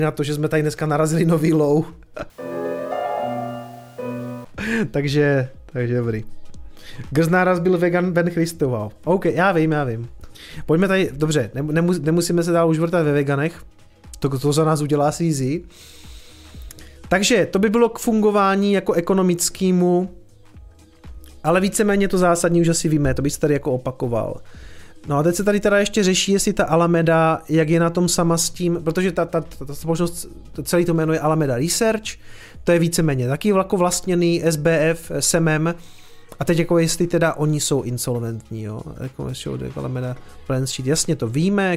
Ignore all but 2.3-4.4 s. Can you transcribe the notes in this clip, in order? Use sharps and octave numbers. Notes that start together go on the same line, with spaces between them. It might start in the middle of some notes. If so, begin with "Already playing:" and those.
C3 F3 B4 D5
G#4 C5
B4 D5
C5 D#5
D5 F5
F5 G#5
B2 D5 F5
B2 B4 D5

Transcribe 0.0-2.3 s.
na to, že jsme tady dneska narazili nový low.